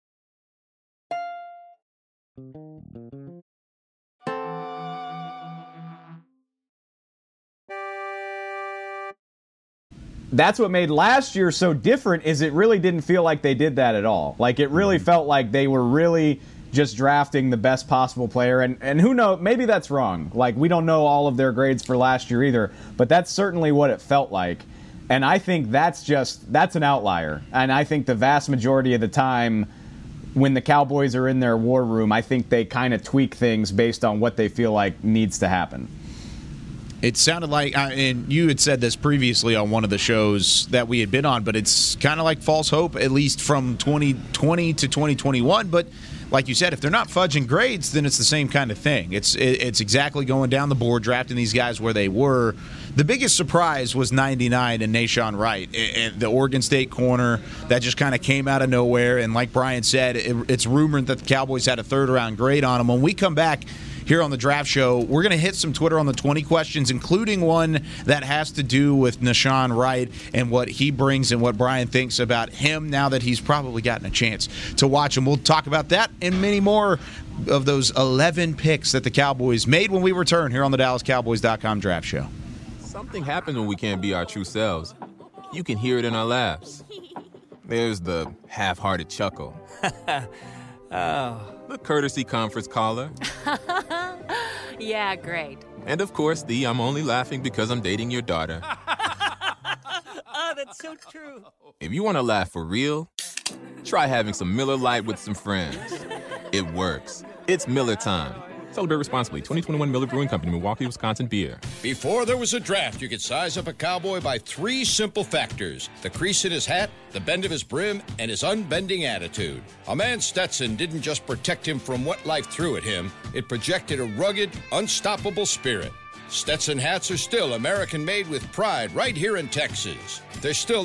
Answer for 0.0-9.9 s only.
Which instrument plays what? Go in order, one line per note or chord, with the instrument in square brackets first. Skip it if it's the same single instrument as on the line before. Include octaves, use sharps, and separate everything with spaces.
[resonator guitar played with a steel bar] F5
[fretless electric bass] C3
D#3
D#1
A#2
C#3
F3
[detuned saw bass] E3 [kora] C4 [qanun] A4 [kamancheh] F#5 D6
[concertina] G4 D5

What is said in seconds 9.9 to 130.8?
that's what made last year so different is it really didn't feel like they did that at all. Like it really mm-hmm. felt like they were really just drafting the best possible player and and who knows maybe that's wrong. Like we don't know all of their grades for last year either, but that's certainly what it felt like. And I think that's just that's an outlier. And I think the vast majority of the time when the Cowboys are in their war room, I think they kind of tweak things based on what they feel like needs to happen. It sounded like, uh, and you had said this previously on one of the shows that we had been on, but it's kind of like false hope, at least from 2020 to 2021. But like you said, if they're not fudging grades, then it's the same kind of thing. It's it's exactly going down the board, drafting these guys where they were. The biggest surprise was 99 and Nahshon Wright, and the Oregon State corner that just kind of came out of nowhere. And like Bryan said, it, it's rumored that the Cowboys had a third round grade on him. When we come back here on the draft show. We're going to hit some Twitter on the 20 questions, including one that has to do with Nahshon Wright and what he brings and what Bryan thinks about him now that he's probably gotten a chance to watch him. We'll talk about that and many more of those 11 picks that the Cowboys made when we return here on the DallasCowboys.com draft show. Something happens when we can't be our true selves. You can hear it in our laughs. There's the half hearted chuckle. oh. The courtesy conference caller. yeah, great. And of course, the I'm only laughing because I'm dating your daughter. oh, that's so true. If you want to laugh for real, try having some Miller Lite with some friends. It works. It's Miller time. Celebrate responsibly. 2021 Miller Brewing Company, Milwaukee, Wisconsin beer. Before there was a draft, you could size up a cowboy by three simple factors the crease in his hat, the bend of his brim, and his unbending attitude. A man Stetson didn't just protect him from what life threw at him, it projected a rugged, unstoppable spirit. Stetson hats are still American made with pride right here in Texas. They're still